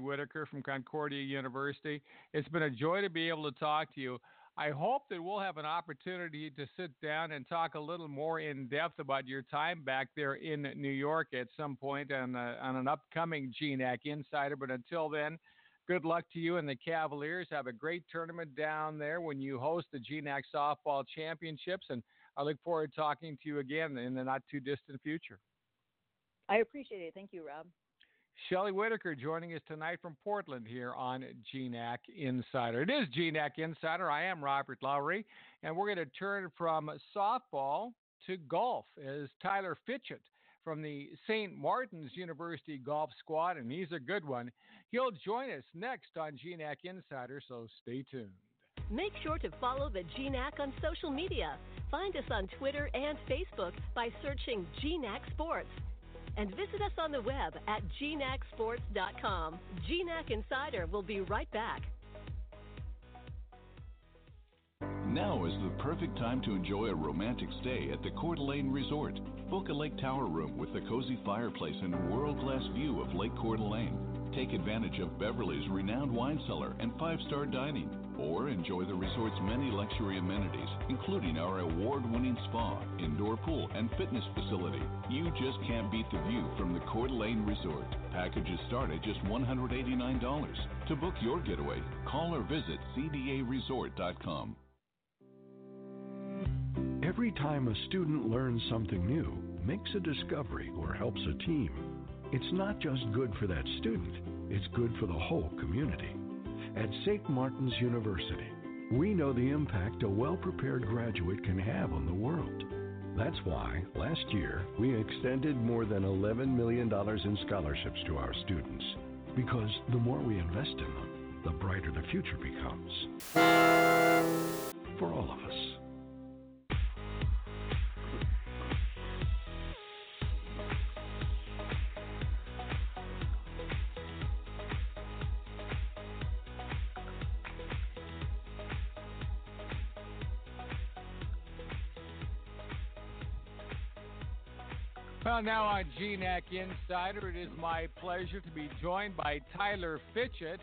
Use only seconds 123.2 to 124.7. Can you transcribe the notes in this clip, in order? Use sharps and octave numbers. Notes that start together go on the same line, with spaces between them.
C3 E3 G#3 E4 F5